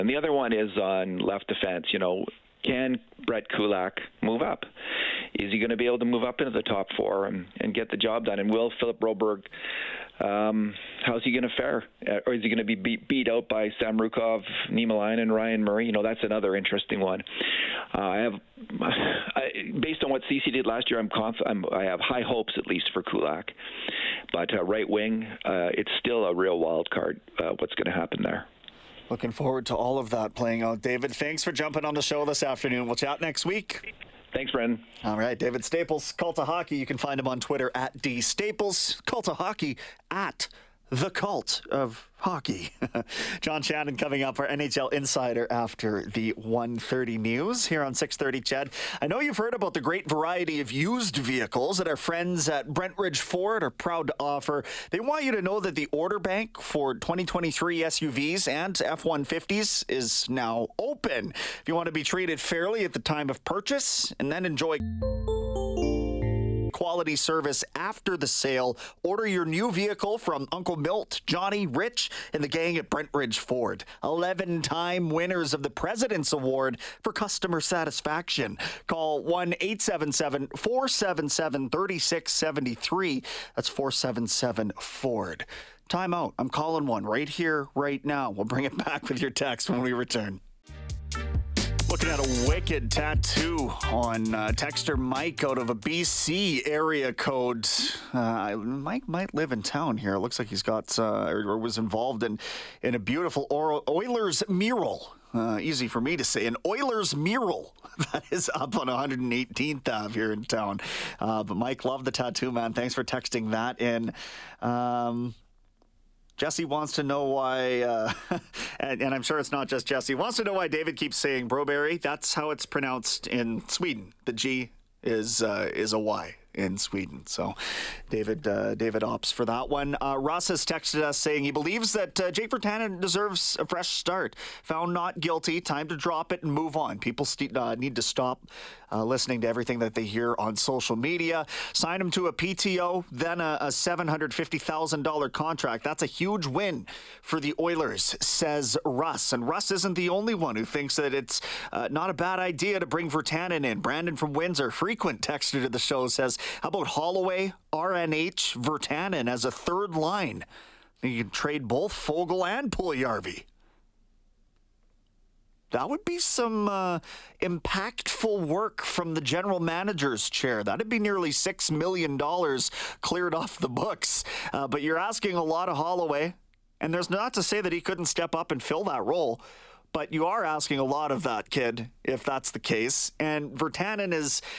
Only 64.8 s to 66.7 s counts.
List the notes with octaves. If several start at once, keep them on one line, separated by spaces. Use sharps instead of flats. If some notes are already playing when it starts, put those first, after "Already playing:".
Already playing: F2 A3
A1 C5
A4
A1
G4
F4
A1 D4
A2